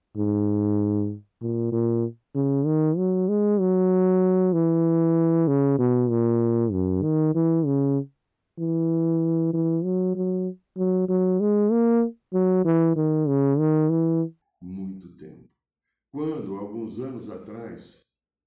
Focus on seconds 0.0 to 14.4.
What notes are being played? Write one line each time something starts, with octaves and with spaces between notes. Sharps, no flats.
G#2
A#2
A#2
C#3
D#3
F#3
G#3
F#3
E3
C#3
B2
A#2
F#2
D#3
E3
C#3
E3
E3
F#3
F#3
F#3
F#3
G#3
A#3
F#3
E3
D#3
C#3
D#3
E3